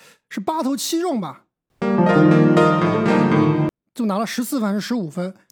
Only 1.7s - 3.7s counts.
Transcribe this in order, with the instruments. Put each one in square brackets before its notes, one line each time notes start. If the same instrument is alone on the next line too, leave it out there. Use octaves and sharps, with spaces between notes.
[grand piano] G3 [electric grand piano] A#3
[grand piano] F3
[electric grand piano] F4 A#4 D#5
[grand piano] D#3
[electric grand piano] A#3
F4 A#4 D#5
[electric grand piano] A2 [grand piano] F3
[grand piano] A3
[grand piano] F3 [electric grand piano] G3 A#3 D#4
[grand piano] D3
[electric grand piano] A2 [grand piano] D#3